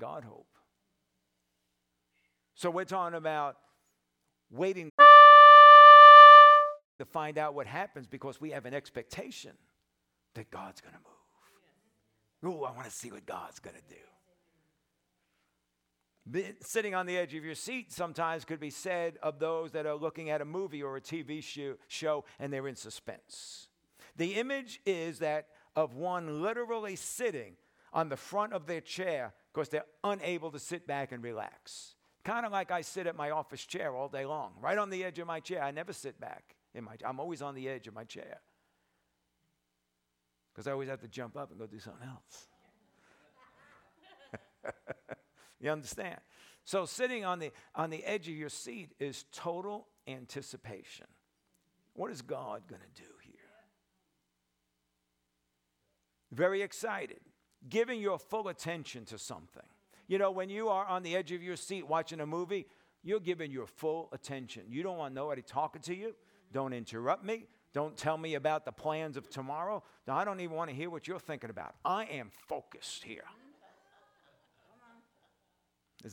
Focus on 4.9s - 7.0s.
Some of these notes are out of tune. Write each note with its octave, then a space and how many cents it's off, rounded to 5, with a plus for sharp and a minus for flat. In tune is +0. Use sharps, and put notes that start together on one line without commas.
D5 +5